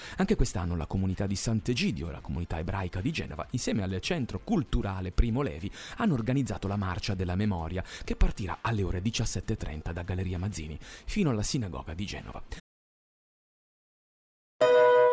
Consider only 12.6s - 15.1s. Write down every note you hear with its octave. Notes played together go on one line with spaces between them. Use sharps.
B4 D#5